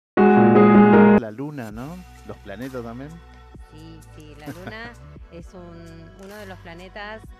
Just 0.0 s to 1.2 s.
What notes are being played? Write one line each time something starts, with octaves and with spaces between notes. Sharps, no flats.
G#3 F#4
A#2
G#3 G#4
G#3
G#3 A#4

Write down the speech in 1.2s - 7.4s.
La luna, ¿no? Los planetas también. Sí, sí, la luna es un- uno de los planetas